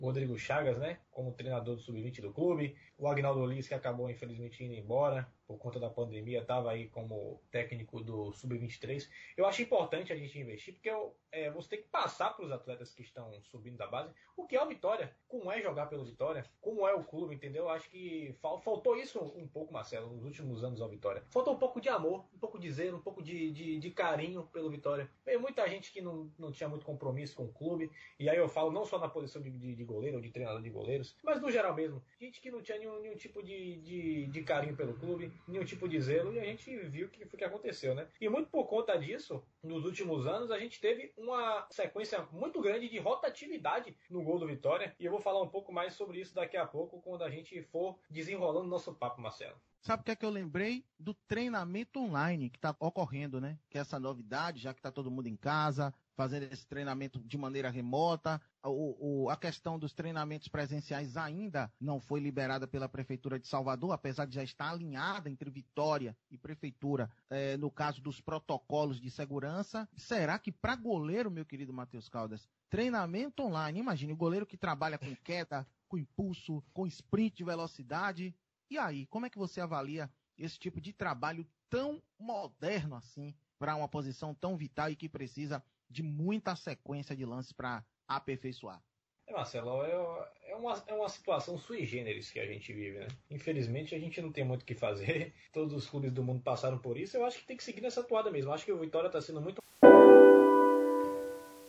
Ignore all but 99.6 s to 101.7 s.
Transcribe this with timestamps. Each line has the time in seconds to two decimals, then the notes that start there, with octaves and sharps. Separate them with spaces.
99.83 D4 E4 G4 B4